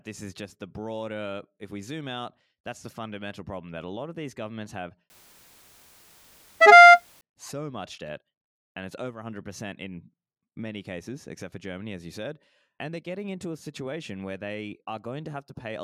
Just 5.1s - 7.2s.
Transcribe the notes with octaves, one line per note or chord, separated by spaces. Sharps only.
E5
G#4
F5